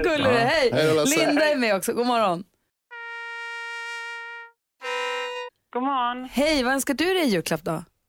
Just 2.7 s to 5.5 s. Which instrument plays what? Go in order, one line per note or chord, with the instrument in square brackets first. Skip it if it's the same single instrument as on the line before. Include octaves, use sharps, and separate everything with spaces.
[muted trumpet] A#4
[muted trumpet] C4 [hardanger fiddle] B4 A#5